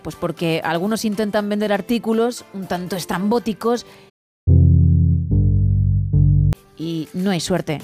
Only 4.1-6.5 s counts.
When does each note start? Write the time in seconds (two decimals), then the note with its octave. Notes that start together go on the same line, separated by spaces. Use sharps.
4.47 F2 C3 E3
5.30 A1 G2 D3
6.13 A1 G2 D3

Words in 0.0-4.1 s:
Pues porque algunos intentan vender artículos un tanto estrambóticos